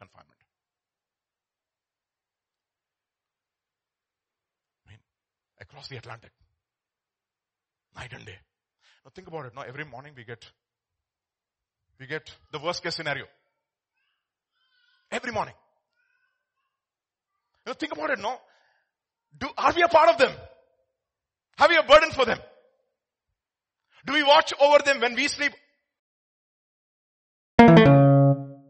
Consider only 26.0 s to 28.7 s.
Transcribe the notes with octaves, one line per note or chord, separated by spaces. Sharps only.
A#3
E3
A3
C#3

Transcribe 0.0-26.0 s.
confinement. I mean, across the Atlantic. Night and day. Now think about it. Now every morning we get, we get the worst case scenario. Every morning. Know, think about it, no? Do, are we a part of them? Have we a burden for them? Do we watch over them when we sleep?